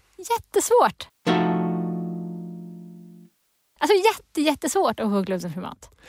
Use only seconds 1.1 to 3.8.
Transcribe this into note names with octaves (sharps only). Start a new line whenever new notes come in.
F3 A3 D4 D#4 F#4 E5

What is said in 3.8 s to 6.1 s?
Alltså jätte, jättesvårt att få glutenfri mat.